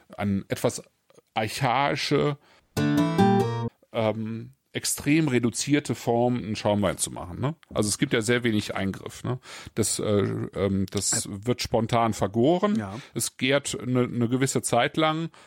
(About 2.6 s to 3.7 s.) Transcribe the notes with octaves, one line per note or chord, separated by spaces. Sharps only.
D3 A3 D4
E3 E4
A#2 G3 G4
A#3 A#4